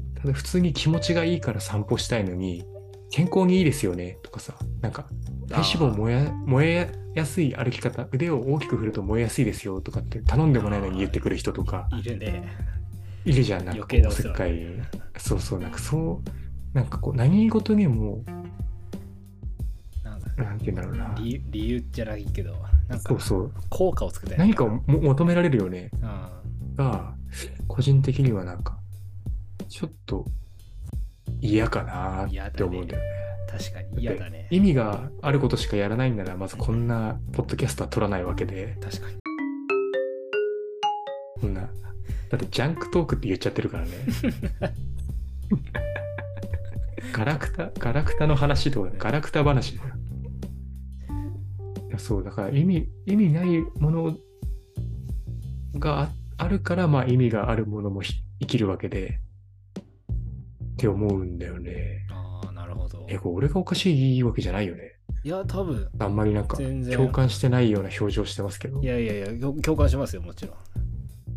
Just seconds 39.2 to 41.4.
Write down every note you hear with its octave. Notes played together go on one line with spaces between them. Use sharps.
D#4
C#4
G4
C5
G#4
G#5
C#5